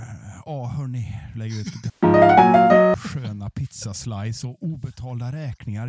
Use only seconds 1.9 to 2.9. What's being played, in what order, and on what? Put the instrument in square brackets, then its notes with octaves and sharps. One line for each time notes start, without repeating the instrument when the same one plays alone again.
[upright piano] G#2 F3
D#5
F5
F#5
A#2 F#3 G#5
F5
F#3 D#5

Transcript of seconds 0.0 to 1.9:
ja hörni, lägger ut lite